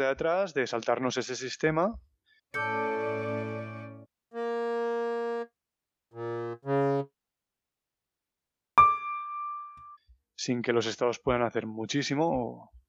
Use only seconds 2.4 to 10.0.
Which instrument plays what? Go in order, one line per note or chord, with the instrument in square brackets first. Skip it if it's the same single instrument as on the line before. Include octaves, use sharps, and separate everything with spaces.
[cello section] A2 C#4 D5 [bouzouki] A4 [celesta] D6 G6 C#7
[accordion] A#3
A#2
C#3
[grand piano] D6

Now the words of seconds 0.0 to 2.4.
de atrás de saltarnos ese sistema